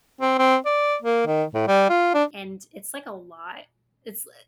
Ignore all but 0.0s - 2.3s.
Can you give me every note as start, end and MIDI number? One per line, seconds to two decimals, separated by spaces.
0.21 0.37 60
0.39 0.56 60
0.66 0.96 74
1.03 1.22 58
1.26 1.44 51
1.54 1.63 45
1.67 1.86 55
1.89 2.12 65
2.14 2.23 62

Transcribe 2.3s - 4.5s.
And it's like a lot. It's,